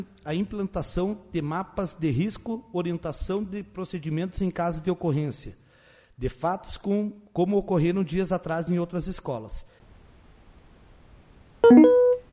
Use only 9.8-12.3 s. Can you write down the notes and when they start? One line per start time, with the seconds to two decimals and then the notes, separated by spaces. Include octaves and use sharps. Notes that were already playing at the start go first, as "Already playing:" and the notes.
11.64 A#4
11.70 B3
11.77 D#4
11.84 B4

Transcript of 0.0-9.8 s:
a implantação de mapas de risco, orientação de procedimentos em caso de ocorrência, de fatos com, como ocorreram dias atrás em outras escolas,